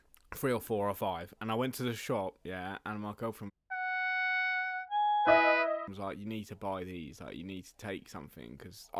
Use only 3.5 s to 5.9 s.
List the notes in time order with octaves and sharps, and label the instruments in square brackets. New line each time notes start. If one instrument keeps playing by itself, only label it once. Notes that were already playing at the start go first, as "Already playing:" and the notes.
[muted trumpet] F#5
[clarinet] G#5
[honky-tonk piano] E4 D#5 E5 [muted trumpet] B4